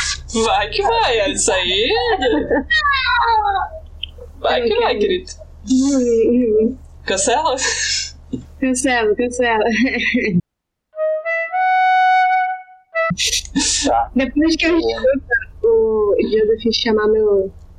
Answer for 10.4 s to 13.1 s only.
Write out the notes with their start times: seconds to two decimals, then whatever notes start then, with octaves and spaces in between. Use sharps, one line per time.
10.95 D#5
11.25 E5
11.52 F#5
12.95 E5